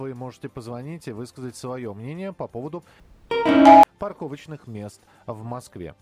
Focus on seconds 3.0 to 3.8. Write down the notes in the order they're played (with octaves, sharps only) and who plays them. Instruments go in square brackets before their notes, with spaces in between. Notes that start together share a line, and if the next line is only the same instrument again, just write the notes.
[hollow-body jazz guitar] A#4
C#4 D#4 E4
[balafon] E5 G#5